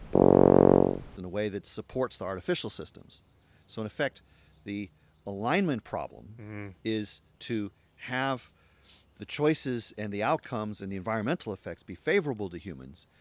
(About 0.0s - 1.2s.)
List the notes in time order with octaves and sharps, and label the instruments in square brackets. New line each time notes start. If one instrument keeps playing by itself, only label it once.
[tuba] F#1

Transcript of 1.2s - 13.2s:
in a way that supports the artificial systems. So, in effect, the alignment problem mm-hmm. is to have the choices and the outcomes and the environmental effects be favorable to humans,